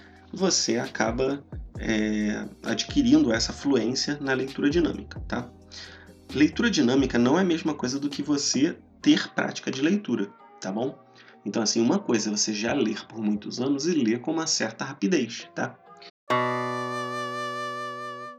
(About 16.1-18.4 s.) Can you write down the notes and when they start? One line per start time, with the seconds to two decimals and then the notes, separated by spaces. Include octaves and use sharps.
16.30 B2 D5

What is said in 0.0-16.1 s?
Você acaba é, adquirindo essa fluência na leitura dinâmica, tá? Leitura dinâmica não é a mesma coisa do que você ter prática de leitura, tá bom? Então, assim, uma coisa é você já ler por muitos anos e ler com uma certa rapidez, tá?